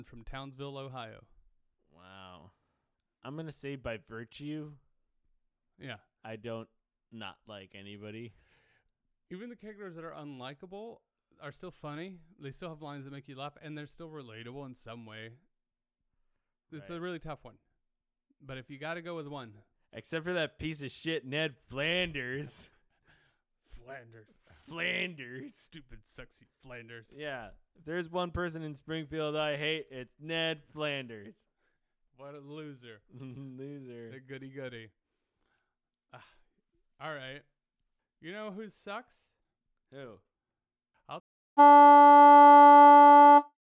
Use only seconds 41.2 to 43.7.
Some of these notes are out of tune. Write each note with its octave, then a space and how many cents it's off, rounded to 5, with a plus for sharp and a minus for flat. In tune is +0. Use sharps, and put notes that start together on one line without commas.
D4 -25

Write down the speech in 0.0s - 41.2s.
from Townsville, Ohio. Wow. I'm gonna say by virtue, Yeah. I don't not like anybody. even the characters that are unlikable are still funny. They still have lines that make you laugh, and they're still relatable in some way. It's a really tough one. But if you got to go with one, Except for that piece of shit Ned Flanders. Flanders, Flanders. stupid, sexy Flanders. Yeah. If there's one person in Springfield I hate, it's Ned Flanders. What a loser. Loser. The goody goody. Ah, all right. You know who sucks? Who? I'll